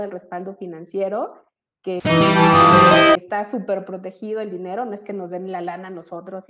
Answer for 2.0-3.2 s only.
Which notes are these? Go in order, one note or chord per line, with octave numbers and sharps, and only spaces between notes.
E3 D#4
G3 G5
E3 G4 G#5 A5
G2 F4 A5 D#6
F#3 G4 C5
E4 G4 D#5